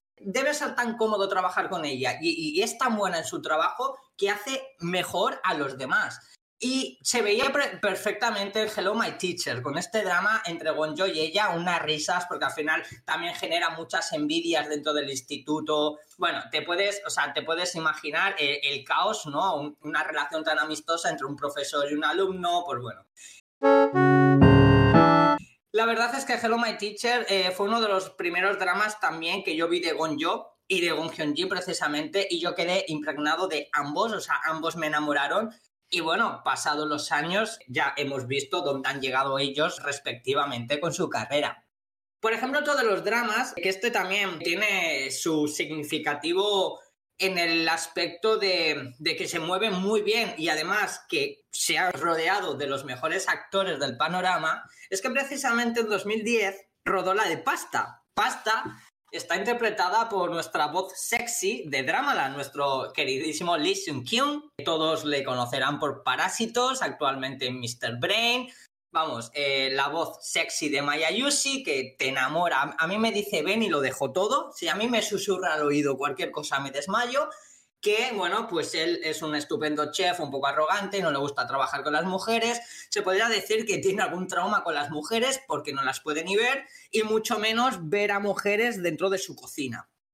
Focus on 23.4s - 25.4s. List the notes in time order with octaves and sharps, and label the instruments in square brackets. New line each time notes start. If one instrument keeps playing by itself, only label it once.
[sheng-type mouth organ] C#4 A4 C#5
[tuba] C#3 [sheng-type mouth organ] F#4
[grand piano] D1 [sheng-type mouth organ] C5 A#5
[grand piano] E3 [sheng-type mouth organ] D4 E5 A5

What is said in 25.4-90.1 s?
La verdad es que Hello My Teacher eh, fue uno de los primeros dramas también que yo vi de Gonjo y de Gon Hyun precisamente, y yo quedé impregnado de ambos, o sea, ambos me enamoraron y bueno, pasados los años ya hemos visto dónde han llegado ellos respectivamente con su carrera. Por ejemplo, todos los dramas, que este también tiene su significativo en el aspecto de, que se mueve muy bien y además que se ha rodeado de los mejores actores del panorama, es que precisamente en 2010 rodó la de Pasta. Pasta está interpretada por nuestra voz sexy de Dramaland, nuestro queridísimo Lee Seung-kyun. Todos le conocerán por Parásitos, actualmente en Mr. Brain. Vamos, eh, la voz sexy de Maya Yushi que te enamora. A mí me dice ven y lo dejo todo. Si a mí me susurra al oído cualquier cosa me desmayo que, bueno, pues él es un estupendo chef, un poco arrogante, no le gusta trabajar con las mujeres. Se podría decir que tiene algún trauma con las mujeres porque no las puede ni ver y mucho menos ver a mujeres dentro de su cocina.